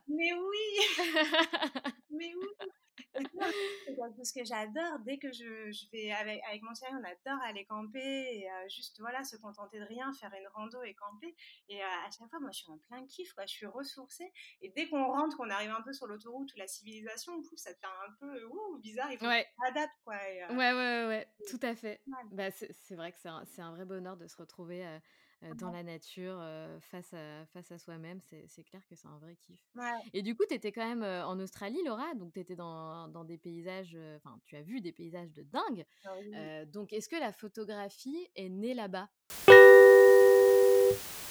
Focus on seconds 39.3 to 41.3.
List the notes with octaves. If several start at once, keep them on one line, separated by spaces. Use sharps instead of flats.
G4 B4 A#6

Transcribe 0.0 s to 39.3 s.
Mais oui Mais oui parce que j'adore, dès que je, je vais avec, avec, mon chéri, on adore aller camper et juste voilà, se contenter de rien, faire une rando et camper. Et à chaque fois, moi, je suis en plein kiff, quoi. Je suis ressourcée. Et dès qu'on rentre, qu'on arrive un peu sur l'autoroute ou la civilisation, ça te fait un peu ouh, bizarre. Il faut ouais. adapte, quoi. ouais, ouais, ouais, ouais, tout à fait. Bah, c'est vrai que c'est un, un, vrai bonheur de se retrouver dans la nature, face à, face à soi-même. C'est clair que c'est un vrai kiff. Et du coup, tu étais quand même en Australie, Laura, donc tu étais dans, dans, des paysages, enfin, tu as vu des paysages de dingue. Ah donc, est-ce que la photographie est née là-bas?